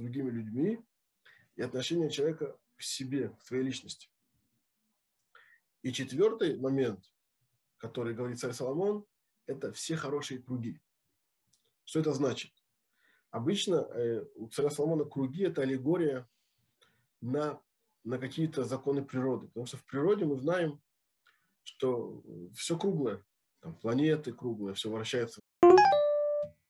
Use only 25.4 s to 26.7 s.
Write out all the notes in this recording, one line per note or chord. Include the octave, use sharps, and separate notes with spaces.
F4
F#4
G#5
G5
D5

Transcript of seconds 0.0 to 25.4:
другими людьми и отношения человека к себе, к своей личности. И четвертый момент, который говорит царь Соломон, это все хорошие круги. Что это значит? Обычно э, у царя Соломона круги– это аллегория на, на какие-то законы природы. Потому что в природе мы знаем, что все круглое. там, планеты круглые, все вращается